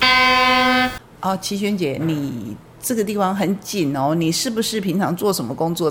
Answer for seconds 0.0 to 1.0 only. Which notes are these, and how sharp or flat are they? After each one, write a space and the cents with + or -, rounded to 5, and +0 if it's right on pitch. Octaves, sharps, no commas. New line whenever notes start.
B3 +35 C5 -30